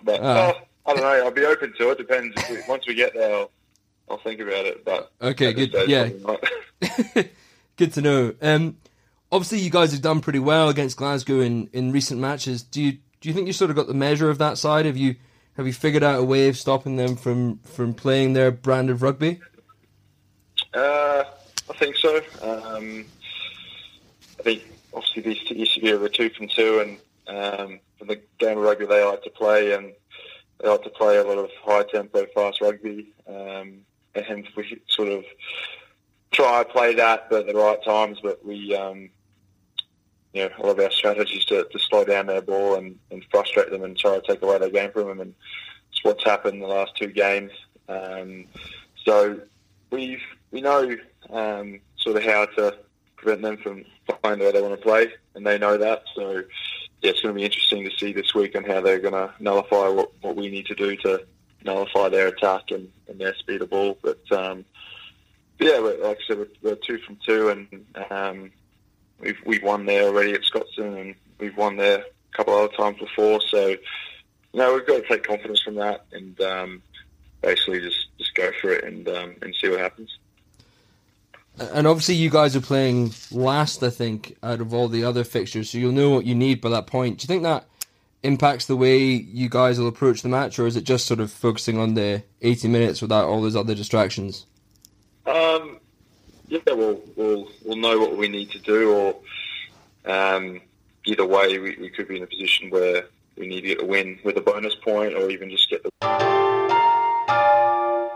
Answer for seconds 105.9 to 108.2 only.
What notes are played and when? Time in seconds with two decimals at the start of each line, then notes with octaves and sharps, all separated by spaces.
106.02 A2 D4 G4
106.19 A3 F4 G4
106.69 F5 A#5
107.28 F4 D5 G#5